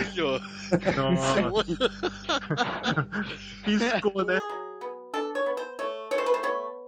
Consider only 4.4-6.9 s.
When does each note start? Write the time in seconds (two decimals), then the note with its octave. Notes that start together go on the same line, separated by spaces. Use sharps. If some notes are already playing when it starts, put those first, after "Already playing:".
Already playing: G#4
4.49 F#3
4.81 B3
5.14 D4 A4
5.35 C#5
5.46 B3
5.57 C5
5.79 A3 C#5
6.11 A3 C#5
6.18 C5
6.26 B4
6.34 C5
6.43 B3 C#5